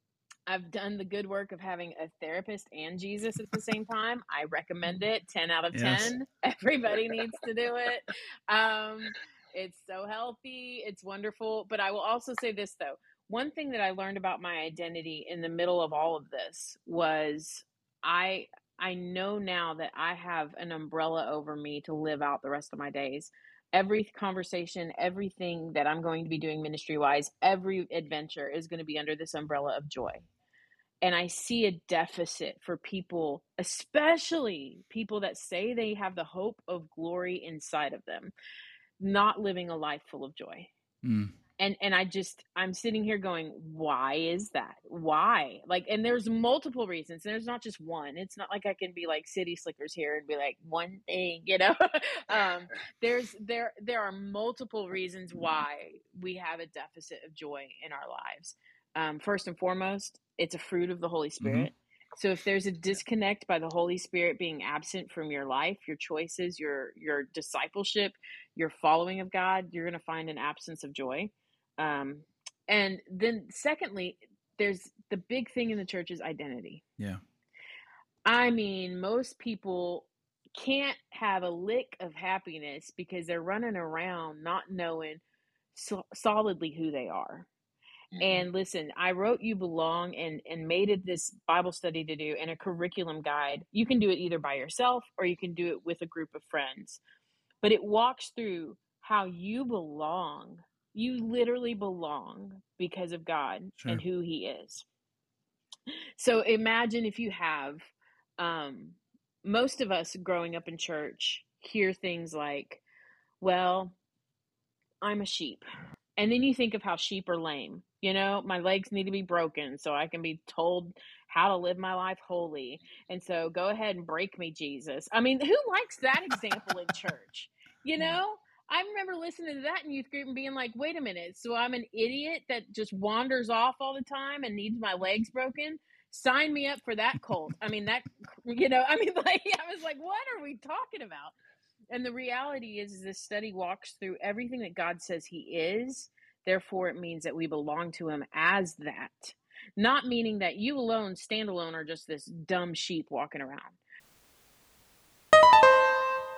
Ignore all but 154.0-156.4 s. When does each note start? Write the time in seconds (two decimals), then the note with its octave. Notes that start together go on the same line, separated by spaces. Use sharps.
155.33 D#5
155.43 B5
155.53 A5
155.63 C5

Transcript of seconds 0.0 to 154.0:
I've done the good work of having a therapist and Jesus at the same time. I recommend it. 10 out of 10. Yes. Everybody needs to do it. Um, it's so healthy. It's wonderful. But I will also say this, though. One thing that I learned about my identity in the middle of all of this was I I know now that I have an umbrella over me to live out the rest of my days. Every conversation, everything that I'm going to be doing ministry wise, every adventure is going to be under this umbrella of joy. And I see a deficit for people, especially people that say they have the hope of glory inside of them, not living a life full of joy. Mm, and and i just i'm sitting here going why is that? Why? Like and there's multiple reasons. There's not just one. It's not like i can be like city slickers here and be like one thing you know? Um there's there there are multiple reasons why we have a deficit of joy in our lives. Um first and foremost it's a fruit of the holy spirit. Mm-hmm. So if there's a disconnect by the Holy Spirit being absent from your life, your choices, your your discipleship, your following of God, you're going to find an absence of joy. Um, and then, secondly, there's the big thing in the church is identity. Yeah. I mean, most people can't have a lick of happiness because they're running around not knowing so- solidly who they are. Mm-hmm. And listen, I wrote You Belong and, and made it this Bible study to do and a curriculum guide. You can do it either by yourself or you can do it with a group of friends. But it walks through how you belong you literally belong because of God sure. and who He is. So imagine if you have, um, most of us growing up in church hear things like, well, I'm a sheep. And then you think of how sheep are lame. You know, my legs need to be broken so I can be told how to live my life holy. And so go ahead and break me, Jesus. I mean, who likes that example in church? You know? I remember listening to that in youth group and being like, wait a minute, so I'm an idiot that just wanders off all the time and needs my legs broken? Sign me up for that cult. I mean, that, you know, I mean, like, I was like, what are we talking about? And the reality is, is this study walks through everything that God says He is. Therefore, it means that we belong to Him as that. Not meaning that you alone, stand alone, are just this dumb sheep walking around.